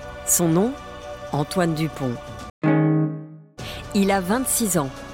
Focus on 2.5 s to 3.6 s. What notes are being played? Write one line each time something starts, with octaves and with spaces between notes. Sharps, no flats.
D#3 G#3 C#4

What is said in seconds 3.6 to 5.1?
Il a 26 ans.